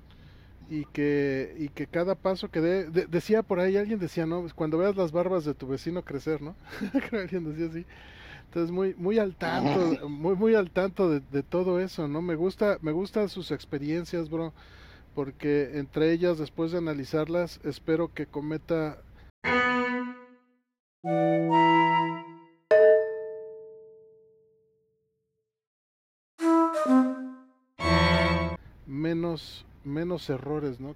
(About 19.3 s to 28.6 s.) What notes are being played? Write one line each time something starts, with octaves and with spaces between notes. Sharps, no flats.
B3
E3 D5 F#5
E4 A#5
A4 D#5
E4
D#5
C4
E2 F3 E4 C#6